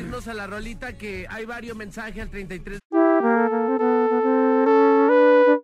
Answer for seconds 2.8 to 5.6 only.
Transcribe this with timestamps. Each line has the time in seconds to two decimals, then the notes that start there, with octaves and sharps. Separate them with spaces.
2.92 E4 G4
3.22 A#3
3.36 A4
3.51 A#3
3.68 C4
3.79 B3 A4
4.10 B3
4.22 C4
4.66 C#4 A4
5.08 D4 B4
5.46 D4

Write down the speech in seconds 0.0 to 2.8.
irnos a la rolita que hay varios mensajes al 33